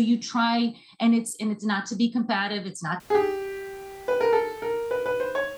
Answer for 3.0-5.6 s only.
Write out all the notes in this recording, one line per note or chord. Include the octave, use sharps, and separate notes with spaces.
G#4
G4
B4
A#4
A4
A#4
B4
B4
C5
C#5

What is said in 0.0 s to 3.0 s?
you try and it's and it's not to be combative it's not